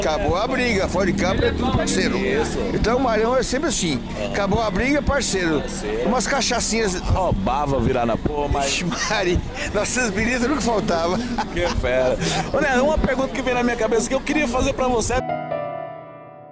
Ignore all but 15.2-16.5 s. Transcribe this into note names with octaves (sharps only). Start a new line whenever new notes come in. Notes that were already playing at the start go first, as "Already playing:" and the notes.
Already playing: D#3 B3 E5 F#5
D#5 F5
D5 E5